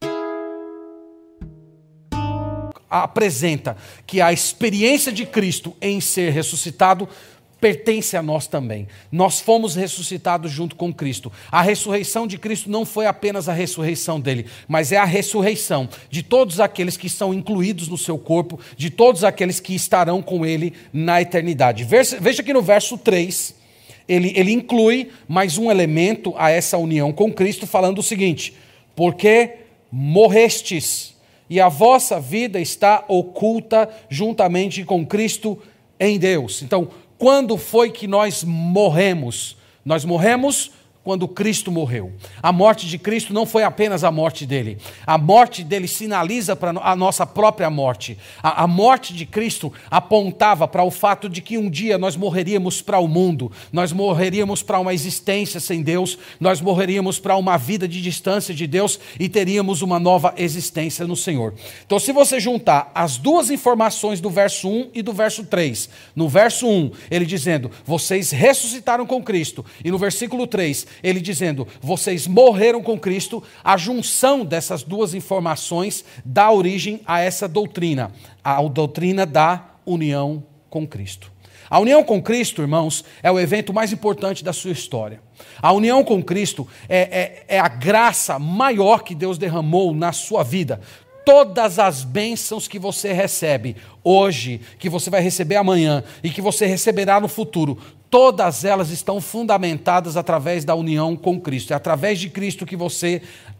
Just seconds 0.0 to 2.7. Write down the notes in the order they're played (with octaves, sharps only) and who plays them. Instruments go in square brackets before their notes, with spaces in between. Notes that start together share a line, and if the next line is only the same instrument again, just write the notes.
[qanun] E4 G#4 F5
[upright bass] D#3
[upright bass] G#1 [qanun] D4 D#4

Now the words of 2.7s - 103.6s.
apresenta que a experiência de Cristo em ser ressuscitado pertence a nós também. Nós fomos ressuscitados junto com Cristo. A ressurreição de Cristo não foi apenas a ressurreição dele, mas é a ressurreição de todos aqueles que estão incluídos no seu corpo, de todos aqueles que estarão com ele na eternidade. Veja que no verso 3 ele, ele inclui mais um elemento a essa união com Cristo, falando o seguinte: porque morrestes, e a vossa vida está oculta juntamente com Cristo em Deus. Então, quando foi que nós morremos? Nós morremos quando Cristo morreu. A morte de Cristo não foi apenas a morte dele. A morte dele sinaliza para a nossa própria morte. A, a morte de Cristo apontava para o fato de que um dia nós morreríamos para o mundo, nós morreríamos para uma existência sem Deus, nós morreríamos para uma vida de distância de Deus e teríamos uma nova existência no Senhor. Então, se você juntar as duas informações do verso 1 e do verso 3, no verso 1, ele dizendo: Vocês ressuscitaram com Cristo, e no versículo 3, ele dizendo: vocês morreram com Cristo, a junção dessas duas informações dá origem a essa doutrina, a doutrina da união com Cristo. A união com Cristo, irmãos, é o evento mais importante da sua história. A união com Cristo é, é, é a graça maior que Deus derramou na sua vida todas as bênçãos que você recebe hoje, que você vai receber amanhã e que você receberá no futuro, todas elas estão fundamentadas através da união com Cristo. É através de Cristo que você